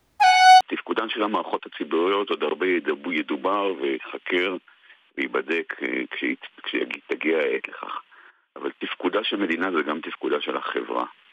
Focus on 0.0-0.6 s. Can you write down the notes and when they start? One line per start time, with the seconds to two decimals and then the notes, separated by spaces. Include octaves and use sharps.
0.20 G#5
0.24 F#5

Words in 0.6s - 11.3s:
תפקודן של המערכות הציבוריות עוד הרבה ידובר ויחקר וייבדק אה, כשתגיע העת לכך. אבל תפקודה של מדינה זה גם תפקודה של החברה.